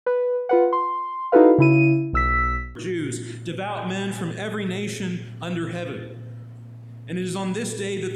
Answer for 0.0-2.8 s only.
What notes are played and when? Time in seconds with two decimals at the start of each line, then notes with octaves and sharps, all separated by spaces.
0.06 B4
0.49 F4 B4 F#5
0.73 C6
1.32 D#4 E4 F#4 A4 B4 F5
1.58 C#3 E4 D#7
2.13 B1 E6 B6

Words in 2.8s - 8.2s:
Jews, devout men from every nation under heaven. And it is on this day that